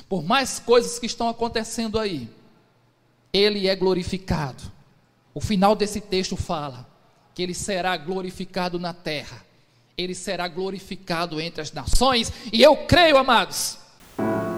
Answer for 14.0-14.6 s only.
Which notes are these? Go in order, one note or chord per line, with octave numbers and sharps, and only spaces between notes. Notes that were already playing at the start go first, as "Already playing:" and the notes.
A2 E4 F#4
F3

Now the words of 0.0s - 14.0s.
Por mais coisas que estão acontecendo aí, Ele é glorificado. O final desse texto fala que Ele será glorificado na terra, Ele será glorificado entre as nações, e eu creio, amados,